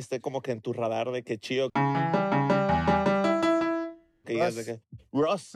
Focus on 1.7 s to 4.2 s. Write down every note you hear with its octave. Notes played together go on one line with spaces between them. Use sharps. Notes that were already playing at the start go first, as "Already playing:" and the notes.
C#3
E3
G3
C#3
G3
E2
G3
G3
E4
E4
E4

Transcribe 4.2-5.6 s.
que digas de Ross. que Ross.